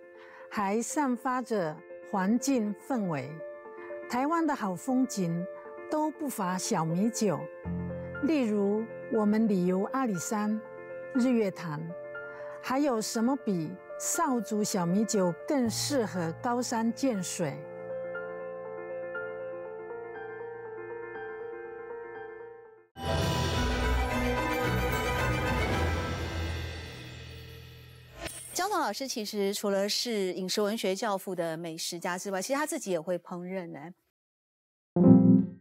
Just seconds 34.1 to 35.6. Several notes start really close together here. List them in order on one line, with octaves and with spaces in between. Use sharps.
F3 G3 C4 A#2